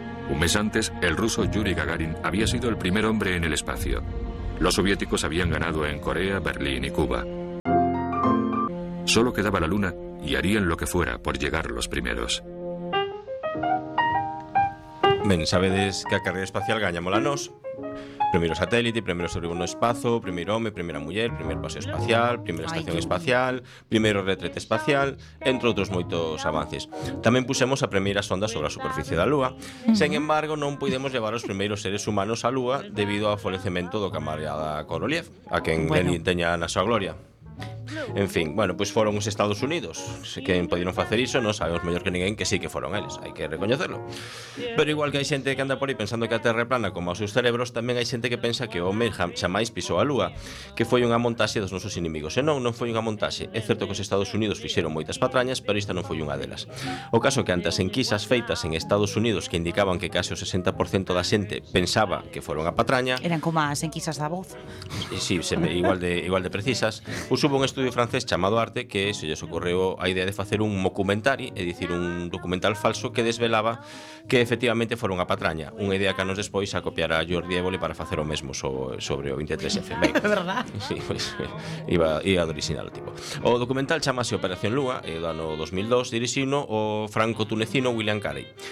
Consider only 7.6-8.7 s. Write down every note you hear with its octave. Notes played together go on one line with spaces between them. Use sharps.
F2 C3 F3 C4 F5
A#5
D6
A#2 A3 C4 C6
D6